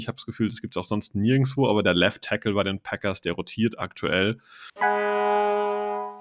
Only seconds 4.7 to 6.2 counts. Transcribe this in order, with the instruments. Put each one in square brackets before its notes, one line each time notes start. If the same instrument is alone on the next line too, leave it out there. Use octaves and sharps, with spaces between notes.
[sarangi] G#3 [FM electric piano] F#5 G#5 B5